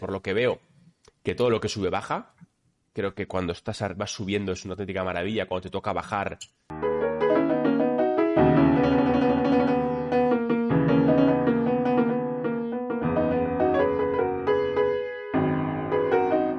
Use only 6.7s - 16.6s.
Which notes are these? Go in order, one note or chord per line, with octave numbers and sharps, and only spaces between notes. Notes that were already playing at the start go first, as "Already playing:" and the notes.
Already playing: D#2 D#3
G#4 B4
A#4 C#5
G#4 B4
D#4
C#4 E4
B3 D#4
A#3 C#4
B3 D#4
D#4 F#4
E4 G#4
E1 D#2 C#3 D#4 F#4
C#4 E4
B3
C#4
B3
C#4
B3
C#4
B3
C#4
B3
C#4
B3
C#4
B3
B3
A#3
A#3
D#2 C#3 E3
A#3 C#4
B3 D#4
C#4
B3 D#4
A#3
B3
B3
A#3
B3
A#3
B3
A#3
F#1 E2 C#3 B3
B3 D#4
B3
B3
D#4 F#4
C#5
G#4 B4
G#4 B4
B4
F#4 A#4
G#4 B4
G#4 B4
G#1 F#2 D#3
G#4 B4
F#4 A#4
D#4 F#4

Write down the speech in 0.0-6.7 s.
por lo que veo, que todo lo que sube baja. Creo que cuando estás vas subiendo es una auténtica maravilla, cuando te toca bajar